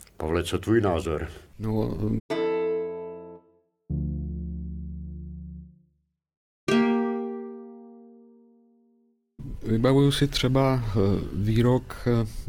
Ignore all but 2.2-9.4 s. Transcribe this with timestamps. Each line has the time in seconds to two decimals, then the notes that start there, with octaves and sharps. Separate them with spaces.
2.30 F2 E4 A4
3.90 D2 F3
6.68 A#3 G4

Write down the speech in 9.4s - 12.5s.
vybavuju si třeba eh, výrok eh,